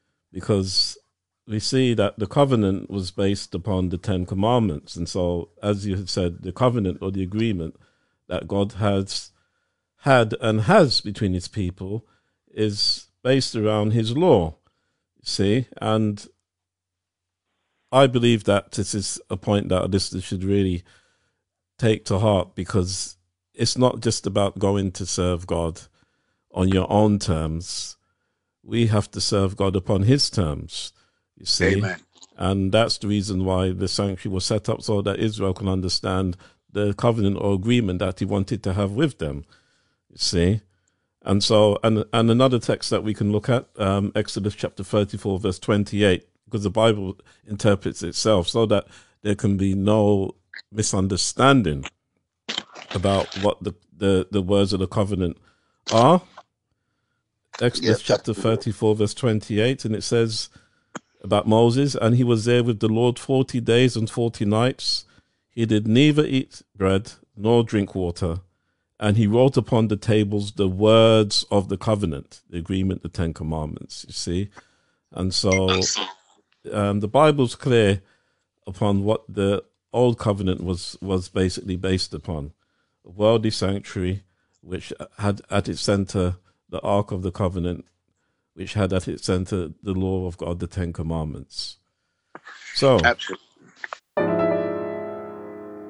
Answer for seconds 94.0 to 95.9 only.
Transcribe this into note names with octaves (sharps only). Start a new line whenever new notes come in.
G#2 F3 G#3 D5
E4 E5
E4 E5
D5